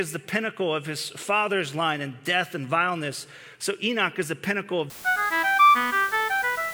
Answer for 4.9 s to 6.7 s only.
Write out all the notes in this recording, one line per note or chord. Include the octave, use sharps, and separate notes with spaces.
F#5
G#4
E4
G5
D6
B3
G4
A4
G5
B4
E5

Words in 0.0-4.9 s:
is the pinnacle of his father's line and death and vileness. So Enoch is the pinnacle of